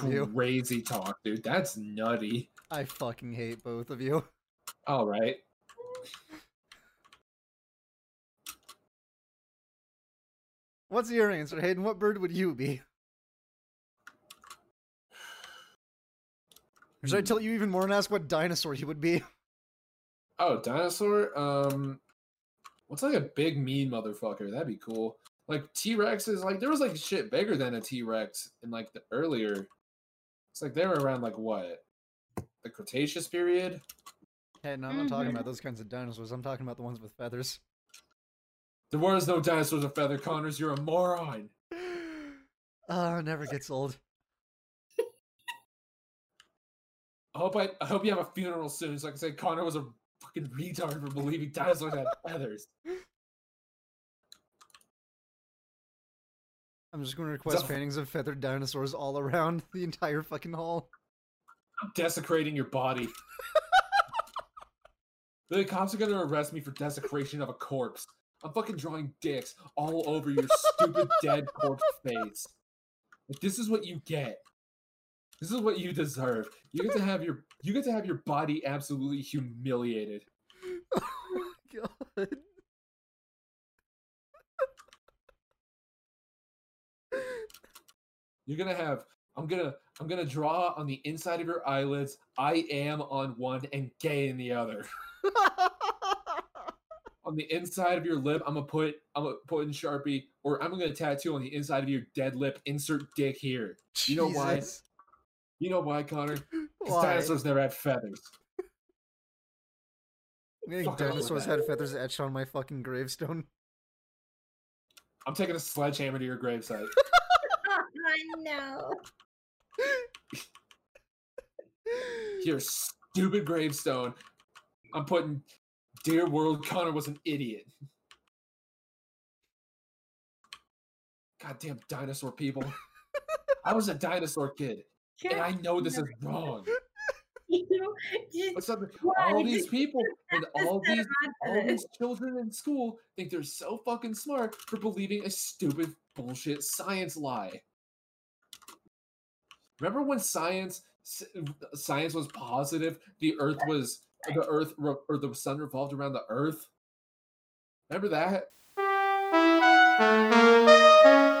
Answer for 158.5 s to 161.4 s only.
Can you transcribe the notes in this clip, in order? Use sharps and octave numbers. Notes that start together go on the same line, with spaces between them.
G4
E4
F#5
A3
A#3
D#5
C#4